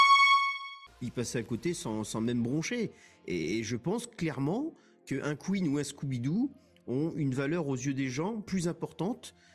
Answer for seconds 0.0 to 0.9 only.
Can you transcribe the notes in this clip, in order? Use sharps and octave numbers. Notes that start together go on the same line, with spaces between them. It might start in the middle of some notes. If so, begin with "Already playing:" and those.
Already playing: C#6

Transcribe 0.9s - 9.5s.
ils passaient à côté sans, sans même broncher. Et, et je pense clairement qu'un Queen ou un Scooby-Doo ont une valeur aux yeux des gens plus importante